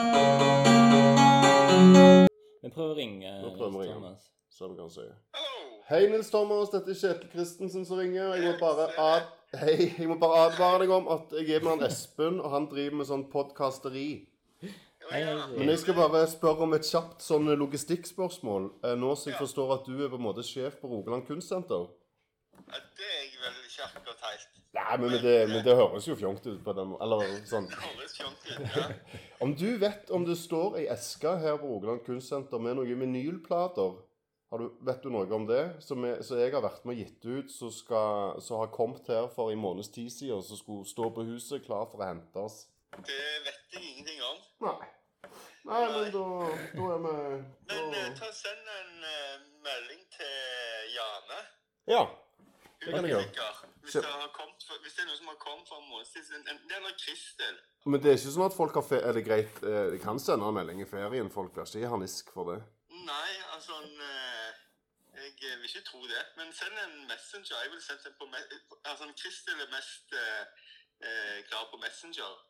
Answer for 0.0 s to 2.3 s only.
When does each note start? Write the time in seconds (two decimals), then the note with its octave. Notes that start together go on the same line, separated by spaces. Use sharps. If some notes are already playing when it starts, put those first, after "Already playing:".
Already playing: A#3
0.13 C#3
0.39 C#3
0.65 A#3 G4
0.91 C#3
1.17 C#4
1.42 C#3 G4
1.69 F#3
1.94 C#4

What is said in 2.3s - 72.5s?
Vi prøver å ringe Nå prøver Nils ringe. Thomas. Så vi kan si. Hei, Nils Thomas. Dette er Kjetil Kristensen som ringer. Jeg må bare, ad Hei, jeg må bare advare deg om at jeg er med han Espen, og han driver med sånn podkasteri. Men jeg skal bare spørre om et kjapt sånn logistikkspørsmål. eh, Nå som jeg forstår at du er på en måte sjef på Rogaland Kunstsenter. Ja, det er jeg veldig ikke og helt. Nei, men det, men det høres jo fjongt ut på den måten. Eller sånn. Det høres fjongt ut. Ja. Om du vet om det står ei eske her på Rogaland Kunstsenter med noen vinylplater har du, Vet du noe om det? Som jeg, så jeg har vært med og gitt ut, som har kommet her for en måneds tid siden, som skulle stå på huset klar for å hente oss? Det vet jeg ingenting om. Nei. Nei, men da, da er vi Men da, Men ta Send en uh, melding til Jane. Ja. Hun kan jeg gjøre. Hvis, det hvis det er noe som har kommet for en måned siden Det er noe Kristel. Men det er ikke sånn at folk har fe Er det greit eh, De kan sende en melding i ferien. Folk blir ikke harnisk for det. Nei, altså eh, Jeg eh, vil ikke tro det. Men send en Messenger. Jeg vil sende den på me altså, Kristel er mest eh, eh, klar på Messenger.